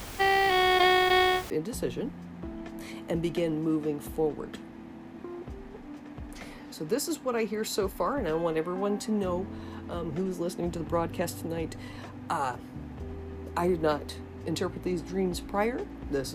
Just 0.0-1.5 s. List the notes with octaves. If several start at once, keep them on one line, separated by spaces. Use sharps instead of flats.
G4
F#4
F#4
F#4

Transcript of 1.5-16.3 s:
indecision and begin moving forward. So, this is what I hear so far, and I want everyone to know um, who's listening to the broadcast tonight. Uh, I did not interpret these dreams prior. This